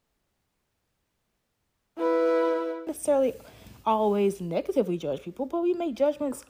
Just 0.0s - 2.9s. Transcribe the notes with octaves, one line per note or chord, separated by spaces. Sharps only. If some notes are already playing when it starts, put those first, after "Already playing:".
E4 B4